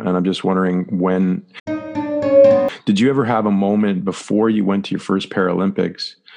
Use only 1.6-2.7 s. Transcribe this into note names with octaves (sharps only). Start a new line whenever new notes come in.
D#4
D4
C#4
C4
B3